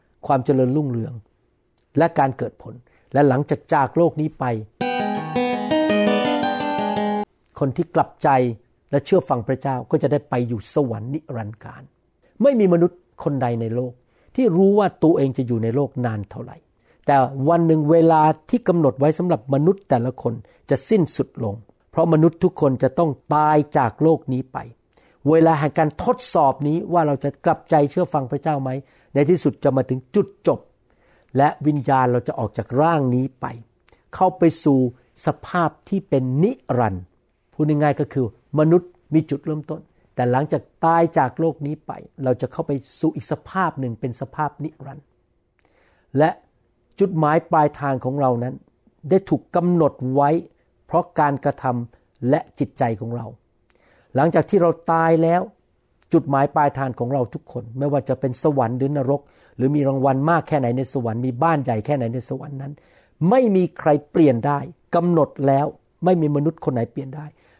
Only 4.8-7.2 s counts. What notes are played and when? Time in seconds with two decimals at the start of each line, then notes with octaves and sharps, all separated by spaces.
4.81 B3 G5
5.00 G#3
5.17 D#3
5.36 B3
5.53 G#3
5.71 D#4
5.89 G#3 D#5
6.07 B3 D5
6.25 D4 F5
6.43 G#3 G5
6.60 D4
6.78 G#3
6.96 G#3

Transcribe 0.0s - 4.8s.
ความเจริญรุ่งเรืองและการเกิดผลและหลังจากจากโลกนี้ไป